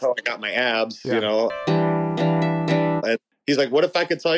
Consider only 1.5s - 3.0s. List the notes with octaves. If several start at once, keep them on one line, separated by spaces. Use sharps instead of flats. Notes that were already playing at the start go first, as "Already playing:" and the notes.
Already playing: C5 D5 E5
E3 G3 D4
E3 G3 D4 F5
E5
E3 G3 D4 E5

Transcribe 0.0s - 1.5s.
how I got my abs, Yeah. you know.